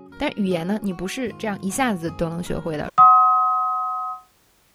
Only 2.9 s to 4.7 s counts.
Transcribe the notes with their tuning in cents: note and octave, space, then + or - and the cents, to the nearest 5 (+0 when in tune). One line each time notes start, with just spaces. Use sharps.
F#5 +0 C6 +0 D#6 +30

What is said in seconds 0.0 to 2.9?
但语言呢，你不是这样一下子都能学会的。